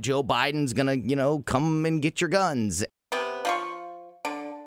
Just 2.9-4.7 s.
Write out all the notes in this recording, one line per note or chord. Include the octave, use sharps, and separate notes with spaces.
C3 B3
F3 F4 C#6
D3